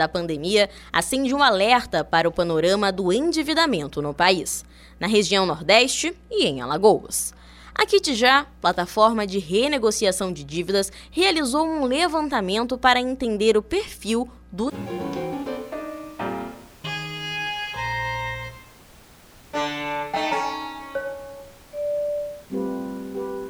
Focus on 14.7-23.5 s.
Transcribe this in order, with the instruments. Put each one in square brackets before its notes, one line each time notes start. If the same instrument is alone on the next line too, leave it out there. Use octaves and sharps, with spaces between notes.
[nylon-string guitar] G2 A#2 G#3 C#4
F#3 F4 A#4 C#5 G5
E2 G2 A3 B3 C#4 E4
E3 D#4 F#4 C5 G5
B3 C#4 D4
B3 C4 A4 C5 D5
[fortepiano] D4 D#4
F2 A#2 F3 G3
[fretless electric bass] D#3 [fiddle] G#4 G#5
[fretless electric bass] A#1 [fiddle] C5 [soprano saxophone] A#5
[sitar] D3 D4
[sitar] A3 D#4 [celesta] G5
[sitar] C#4 [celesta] A#5
[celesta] C#5
[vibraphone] D5
[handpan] G3 A3 C4 F4 G4 B4
G4 B4